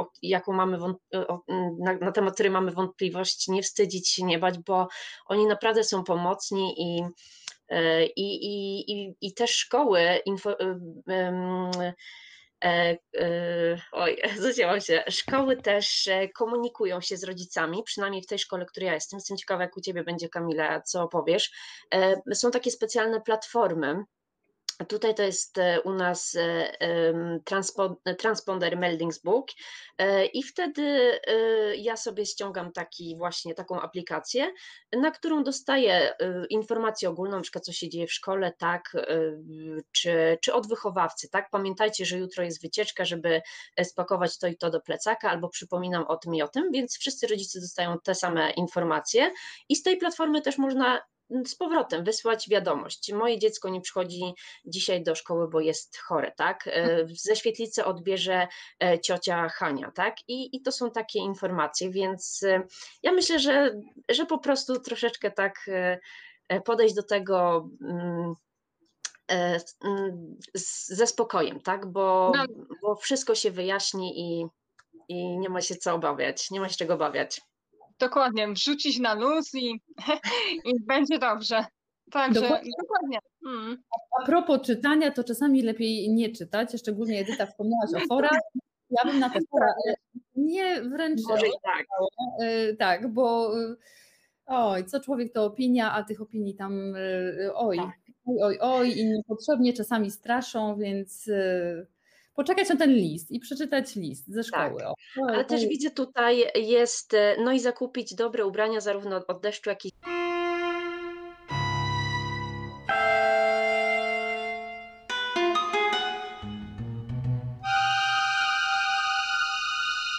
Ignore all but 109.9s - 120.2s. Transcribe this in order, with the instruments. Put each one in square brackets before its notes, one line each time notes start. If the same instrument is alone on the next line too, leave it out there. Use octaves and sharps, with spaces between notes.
[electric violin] F4 [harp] C#6 E6
[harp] C#2 G#2 [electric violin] B5
[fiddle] A3 F5 [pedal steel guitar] E5 G5
[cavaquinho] B4
F4
D#6
G#4
F#5
[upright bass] G#2
E2
A#2
B2
B2
[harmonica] G5 [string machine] D#6 F6 F#6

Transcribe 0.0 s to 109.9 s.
jaką mamy na, na, temat której mamy wątpliwość, nie wstydzić się, nie bać, bo oni naprawdę są pomocni i i, i, i, i też szkoły info, E, e, oj, zacięłam się. Szkoły też e, komunikują się z rodzicami, przynajmniej w tej szkole, w której ja jestem. Jestem ciekawa, jak u Ciebie będzie, Kamila, co opowiesz. Są takie specjalne platformy, Tutaj to jest e, u nas e, transponder Meldingsbook e, i wtedy ja sobie ściągam taki właśnie taką aplikację, na którą dostaję informację ogólną, na przykład co się dzieje w szkole, tak, czy, czy od wychowawcy, tak, pamiętajcie, że jutro jest wycieczka, żeby spakować to i to do plecaka, albo przypominam o tym i o tym, więc wszyscy rodzice dostają te same informacje. I z tej platformy też można z powrotem wysłać wiadomość. Moje dziecko nie przychodzi dzisiaj do szkoły, bo jest chore, tak? E, ze świetlicy odbierze e, ciocia Hania, tak? I, i to są takie informacje, więc e, ja myślę, że, że po prostu troszeczkę tak podejść do tego mm, mm, ze spokojem, tak? Bo, no. bo wszystko się wyjaśni i, i nie ma się co obawiać, nie ma się czego obawiać. Dokładnie, wrzucić na luz i, i będzie dobrze. Także dokładnie. dokładnie. Mm. A propos czytania, to czasami lepiej nie czytać, szczególnie Edyta wspomniałaś o forach. Ja bym na te fora nie wręcz. Może i tak. E, tak, bo e, oj, co człowiek to opinia, a tych opinii tam e, oj, oj, oj, oj i niepotrzebnie czasami straszą, więc poczekać na ten list i przeczytać list ze szkoły. Tak. O, Ale też widzę tutaj jest, no i zakupić dobre ubrania zarówno od deszczu, jak i